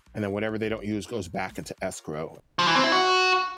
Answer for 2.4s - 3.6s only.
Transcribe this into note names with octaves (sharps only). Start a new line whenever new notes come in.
F3
E3
C4
E4
F#4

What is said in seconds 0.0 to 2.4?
And then whatever they don't use goes back into escrow.